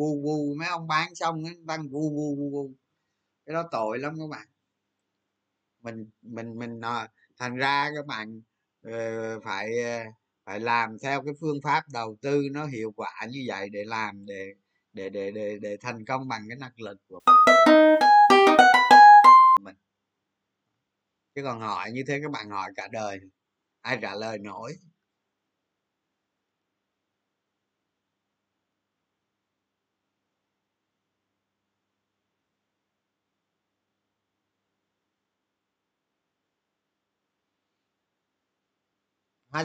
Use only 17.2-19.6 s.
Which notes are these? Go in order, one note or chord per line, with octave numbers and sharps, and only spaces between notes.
D#6
E5
D#4
G#5
G4
D#4
F#5
B5
G#5
C6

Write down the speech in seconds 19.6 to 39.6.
mình. Chứ còn hỏi như thế các bạn hỏi cả đời, ai trả lời nổi. Hoa